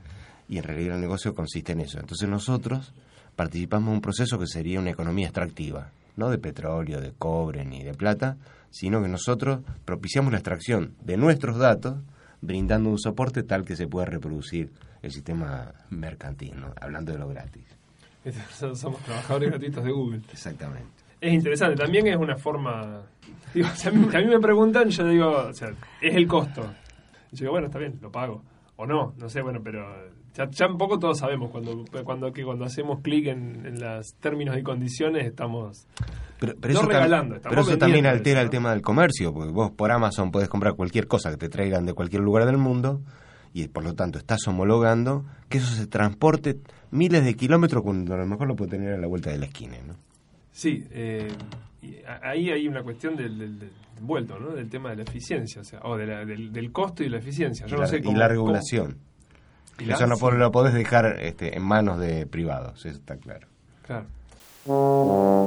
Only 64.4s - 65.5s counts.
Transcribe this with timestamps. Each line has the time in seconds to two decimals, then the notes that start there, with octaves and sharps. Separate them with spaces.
64.68 C#3
65.04 G2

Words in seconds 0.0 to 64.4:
Y en realidad el negocio consiste en eso. Entonces nosotros participamos en un proceso que sería una economía extractiva, no de petróleo, de cobre ni de plata, sino que nosotros propiciamos la extracción de nuestros datos brindando un soporte tal que se pueda reproducir el sistema mercantil, hablando de lo gratis. Somos trabajadores gratuitos de Google. Exactamente. Es interesante, también es una forma... Digo, a, mí, me preguntan, yo digo, o sea, es el costo. yo digo, bueno, está bien, lo pago. O no, no sé, bueno, pero ya, un poco todos sabemos cuando cuando que cuando hacemos clic en, en los términos y condiciones estamos pero, eso regalando, pero eso también altera el tema del comercio, porque vos por Amazon podés comprar cualquier cosa que te traigan de cualquier lugar del mundo y por lo tanto estás homologando que eso se transporte miles de kilómetros cuando a lo mejor lo puede tener a la vuelta de la esquina, ¿no? Sí, eh, ahí hay una cuestión del, vuelto, ¿no? Del tema de la eficiencia, o sea, o del, costo y la eficiencia. y, la, regulación. Eso no lo podés dejar este, en manos de privados, eso está claro. Claro.